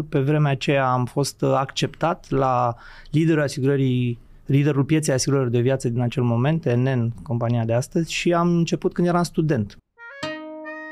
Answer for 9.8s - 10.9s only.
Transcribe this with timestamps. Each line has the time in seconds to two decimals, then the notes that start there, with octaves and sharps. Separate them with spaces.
9.99 A#4
10.10 C#5
10.23 D#4 D#5
10.65 D#5